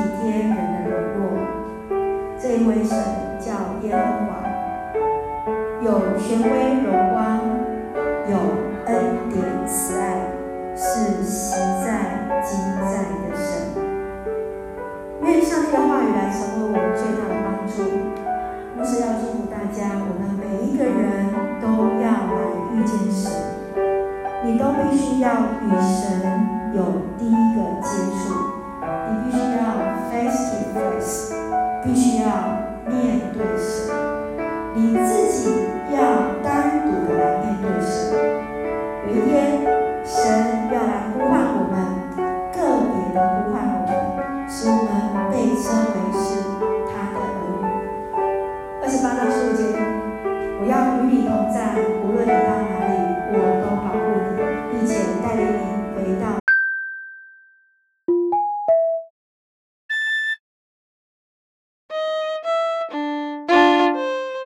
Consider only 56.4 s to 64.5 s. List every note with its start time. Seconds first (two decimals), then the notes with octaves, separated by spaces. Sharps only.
56.48 G6
58.08 F4
58.32 G#5
58.68 E5
59.89 A6
61.91 D#5
62.44 E5
62.91 D4
63.48 D4 F4
63.95 C5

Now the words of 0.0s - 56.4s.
贴人的软弱。这一位神叫耶和华，有权威荣都必须要与神有第一个接触，你必须要 face to face，必须要